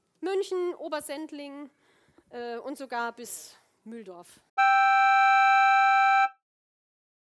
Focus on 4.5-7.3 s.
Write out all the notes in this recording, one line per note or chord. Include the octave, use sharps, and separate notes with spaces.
G5 E6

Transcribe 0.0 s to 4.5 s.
München, Obersendling äh, und sogar bis Mühldorf.